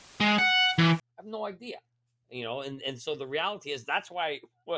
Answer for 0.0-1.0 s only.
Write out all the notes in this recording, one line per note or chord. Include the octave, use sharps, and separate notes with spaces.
G#3
F#5
E3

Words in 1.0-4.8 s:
I have no idea, you know. And and so the reality is that's why